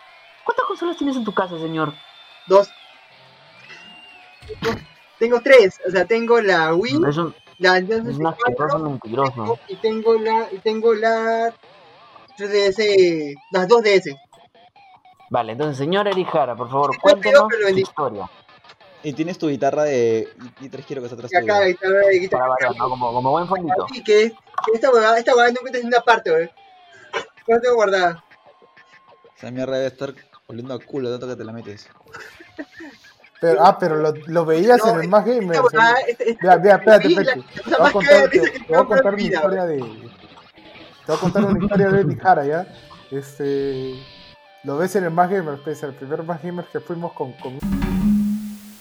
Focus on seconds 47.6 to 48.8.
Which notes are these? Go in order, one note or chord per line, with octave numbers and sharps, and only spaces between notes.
G3
C#4
F#3
D4
G#3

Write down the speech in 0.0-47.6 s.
¿Cuántas consolas tienes en tu casa, señor? Dos. Tengo- Tengo tres, o sea, tengo la Wii, Es un, la Nintendo un asqueroso 64 mentiroso. y tengo la y tengo la 3DS, las dos DS. Vale, entonces, señor Eric Jara, por favor, cuéntenos su historia. Y tienes tu guitarra de y, tres quiero que está atrás Y acá, Para variar, ¿no? Como, como buen fondito. Así que que esta huevada, esta huevada no encuentras en una parte, wey. No la tengo guardada. Esa mierda debe estar oliendo a culo tanto que te la metes. Pero, ah, pero lo, lo veías No, en el más gamer. Esta huevada, esta- esta- Mira, mira, espérate, Te voy a contar, te, de voy a contar una vida, historia de. Te voy a contar una historia de Eric Jara, ¿ya? Este. Lo ves en el más gamer, pues, el primer más gamer que fuimos con, con